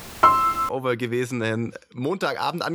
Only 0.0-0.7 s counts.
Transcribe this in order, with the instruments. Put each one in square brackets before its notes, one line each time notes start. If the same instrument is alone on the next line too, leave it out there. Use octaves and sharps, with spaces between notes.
[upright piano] C6 E6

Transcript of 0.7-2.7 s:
Over gewesen, äh, Montagabend angekommen